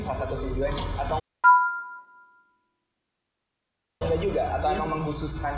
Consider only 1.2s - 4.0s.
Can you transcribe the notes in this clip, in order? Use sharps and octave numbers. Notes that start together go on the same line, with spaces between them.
B5 F6